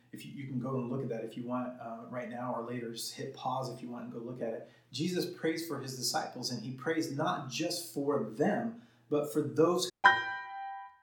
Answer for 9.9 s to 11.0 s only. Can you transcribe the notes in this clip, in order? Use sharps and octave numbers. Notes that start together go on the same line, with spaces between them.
G5 B5 G6 A#6